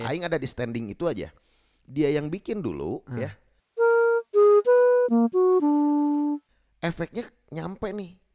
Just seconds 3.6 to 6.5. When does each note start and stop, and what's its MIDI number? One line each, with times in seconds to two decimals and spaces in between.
3.78 4.18 70
4.34 4.59 68
4.66 5.09 71
5.10 5.26 58
5.33 5.61 66
5.61 6.34 62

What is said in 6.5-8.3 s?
efeknya nyampe nih